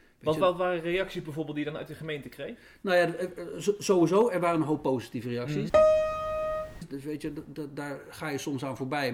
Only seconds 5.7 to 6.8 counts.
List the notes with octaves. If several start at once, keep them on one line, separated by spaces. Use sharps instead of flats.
D#5